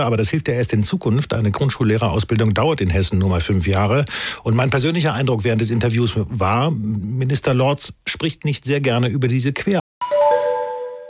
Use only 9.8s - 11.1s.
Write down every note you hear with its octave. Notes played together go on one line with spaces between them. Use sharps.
B5
D5
A5
B4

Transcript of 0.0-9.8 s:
Aber das hilft ja erst in Zukunft. Eine Grundschullehrerausbildung dauert in Hessen nur mal fünf Jahre. Und mein persönlicher Eindruck während des Interviews war, Minister Lorz spricht nicht sehr gerne über diese